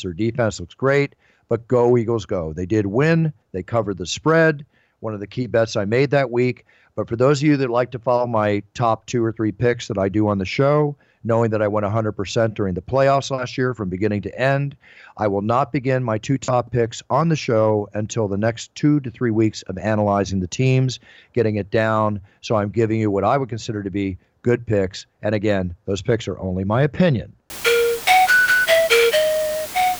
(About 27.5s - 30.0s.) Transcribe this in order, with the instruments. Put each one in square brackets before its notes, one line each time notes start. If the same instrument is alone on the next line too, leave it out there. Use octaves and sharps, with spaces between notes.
[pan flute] A#4
F#5
F#6
F#6
E5
A#4
D#5
F#5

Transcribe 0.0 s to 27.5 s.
Their defense looks great. But go, Eagles, go. They did win. They covered the spread. One of the key bets I made that week. But for those of you that like to follow my top two or three picks that I do on the show, knowing that I went 100% during the playoffs last year from beginning to end, I will not begin my two top picks on the show until the next two to three weeks of analyzing the teams, getting it down. So I'm giving you what I would consider to be good picks. And again, those picks are only my opinion.